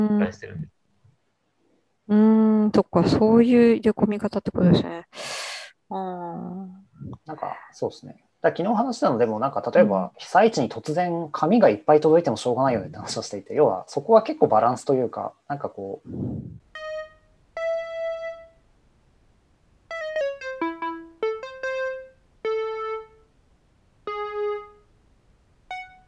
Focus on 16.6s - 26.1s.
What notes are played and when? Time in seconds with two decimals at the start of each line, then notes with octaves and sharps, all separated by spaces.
16.75 D#5
17.57 E5
19.91 E5
20.01 D#5
20.16 D#5
20.21 C#5
20.41 C5
20.61 E4
20.82 E4
21.23 A4
21.43 C5
21.63 C5
22.45 A4
24.07 G#4
25.71 F#5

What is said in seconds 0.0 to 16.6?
理解してるんです。うーん、そっか、そういう入れ込み方ってことですね。あなんか、そうですね。だから昨日話したのでも、なんか例えば被災地に突然紙がいっぱい届いてもしょうがないよねって話をしていて、要はそこは結構バランスというか、なんかこう。